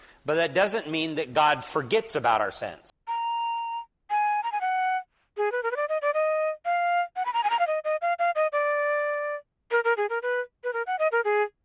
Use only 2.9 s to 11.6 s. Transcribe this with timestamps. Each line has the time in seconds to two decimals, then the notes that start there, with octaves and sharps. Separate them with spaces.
3.08 A#5
4.10 G#5
4.43 A#5
4.52 G#5
4.61 F#5
5.37 G#4
5.52 B4
5.63 A#4
5.71 B4
5.76 D5
5.89 D#5
6.02 D5
6.14 D#5
6.65 F5
7.16 F#5
7.26 B5
7.33 A#5
7.44 G#5
7.50 A#5
7.59 F5
7.67 D#5
7.84 D#5
8.02 F5
8.19 F5
8.35 D#5
8.52 D5
9.71 A#4
9.84 A#4
9.97 G#4
10.10 A#4
10.22 B4
10.64 B4
10.73 A#4
10.87 F#5
10.99 D#5
11.12 A#4
11.25 G#4